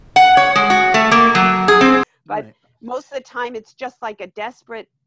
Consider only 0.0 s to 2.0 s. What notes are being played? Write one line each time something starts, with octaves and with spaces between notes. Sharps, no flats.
F#5
C#5
G#3
F#4
A3
A#3
F#3
G#4
C4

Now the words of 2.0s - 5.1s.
but Right. most of the time it's just like a desperate